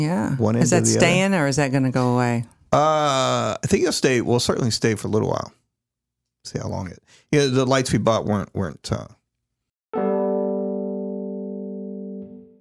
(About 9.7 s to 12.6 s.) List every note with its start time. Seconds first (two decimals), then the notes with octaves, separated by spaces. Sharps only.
9.94 G3 B3 A4